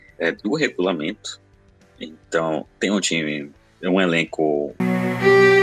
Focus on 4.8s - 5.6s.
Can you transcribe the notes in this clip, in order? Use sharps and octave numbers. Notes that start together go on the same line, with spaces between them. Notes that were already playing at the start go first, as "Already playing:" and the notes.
Already playing: B2 F#3
G4